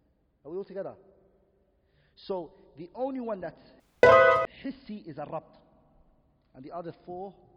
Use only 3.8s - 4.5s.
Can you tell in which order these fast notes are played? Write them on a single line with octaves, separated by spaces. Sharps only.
B4 E5 C5 D#6